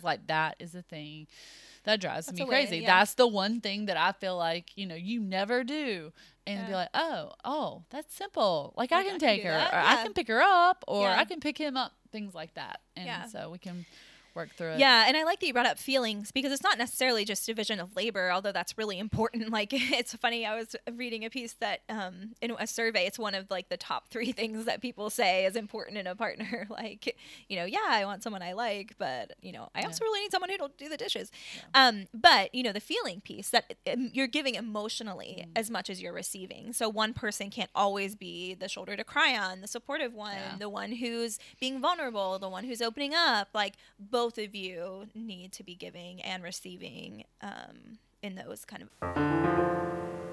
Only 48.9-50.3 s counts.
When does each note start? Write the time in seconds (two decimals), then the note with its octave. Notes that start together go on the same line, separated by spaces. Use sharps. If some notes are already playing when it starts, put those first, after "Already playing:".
49.02 F2
49.16 D3
49.30 E3
49.44 F3
49.57 F3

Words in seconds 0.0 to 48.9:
Like that is a thing. That drives That's me way, crazy. yeah. That's the one thing that I feel like you know you never do, and be like, oh, oh, that's simple. Like, I Like, I can can take do her, that, or I can pick her up, or Yeah. I can pick him up. Things like that, and Yeah. so we can work through it. Yeah, and I like that you brought up feelings because it's not necessarily just division of labor, although that's really important. Like it's funny, I was reading a piece that um, in a survey, it's one of like the top three things that people say is important in a partner. like, you know, yeah, I want someone I like, but you know, I also really need someone who'll do the dishes. Um, but you know, the feeling piece that um, you're giving emotionally as much as you're receiving. So one person can't always be the shoulder to cry on, the supportive one, Yeah. the one who's being vulnerable, the one who's opening up. Like both of you need to be giving and receiving um, in those kind of